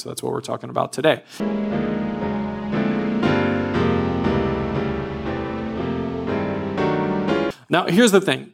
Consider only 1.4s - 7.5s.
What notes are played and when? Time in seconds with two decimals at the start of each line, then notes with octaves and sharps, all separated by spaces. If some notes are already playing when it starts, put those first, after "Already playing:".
Already playing: E3 G3 G#3 A#3 C#4 E4
1.71 D#2 D3 F3 A#3 D#4
2.21 E2 C#3 F#3
2.72 D3 F3 A3 A#3 C4 E4
3.23 G2 D3 G3 C4 F4
3.74 F2 C3 F3 G#3
4.24 C#2 C3 E3 G3 A3
4.74 D2 C#3 E3 G3
5.25 E2 C3 E3 G3 C4
5.76 F2 C3 F3 A#3
6.26 G2 D#3 G3 G#3 C4 E4
6.77 D#3 F#3 A3 D4 F#4
7.28 E3 G#3 C#4 F4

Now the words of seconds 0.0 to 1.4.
So that's what we're talking about today.